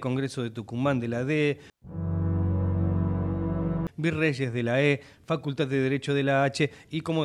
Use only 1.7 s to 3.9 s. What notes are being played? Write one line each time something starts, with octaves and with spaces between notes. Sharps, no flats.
F#1 F#2 E3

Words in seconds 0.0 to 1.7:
Congreso de Tucumán de la D,